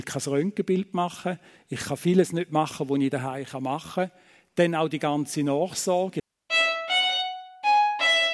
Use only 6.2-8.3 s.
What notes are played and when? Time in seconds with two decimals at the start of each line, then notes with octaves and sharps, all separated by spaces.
6.51 E5
6.89 F#5
7.64 G#5
8.00 E5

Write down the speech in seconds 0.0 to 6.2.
kein Röntgenbild machen. Ich kann vieles nicht machen, was ich daheim machen kann. Dann auch die ganze Nachsorge.